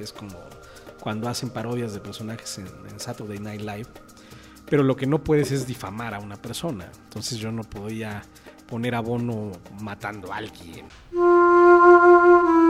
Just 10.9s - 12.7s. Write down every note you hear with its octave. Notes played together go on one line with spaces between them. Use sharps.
F4
E4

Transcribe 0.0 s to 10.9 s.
es como cuando hacen parodias de personajes en, en Saturday Night Live pero lo que no puedes es difamar a una persona. Entonces yo no podía poner a Bono matando a alguien